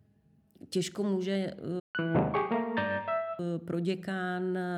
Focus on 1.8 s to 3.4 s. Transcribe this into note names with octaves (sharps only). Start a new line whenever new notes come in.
E3 F#6
D#2 C3 D#3 F#3 G#3 A#3
G4 G#4 C#6
A3 A#3 A#5
G2 D5 A#5 G6 A6
E5 E6